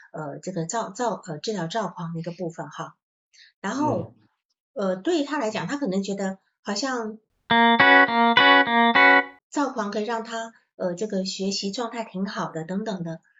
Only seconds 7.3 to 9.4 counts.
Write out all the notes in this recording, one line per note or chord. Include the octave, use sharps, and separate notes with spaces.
A#3
C#4 F#4 B4
A#3
C#4 F#4 B4
A#3
C#4 F#4 B4